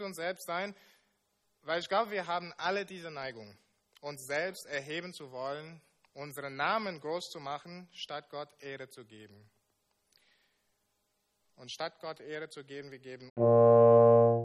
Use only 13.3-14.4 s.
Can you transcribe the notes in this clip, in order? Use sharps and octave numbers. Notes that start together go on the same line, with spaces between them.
A#2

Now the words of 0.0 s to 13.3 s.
uns selbst sein, weil ich glaube, wir haben alle diese Neigung, uns selbst erheben zu wollen, unseren Namen groß zu machen, statt Gott Ehre zu geben. Und statt Gott Ehre zu geben, wir geben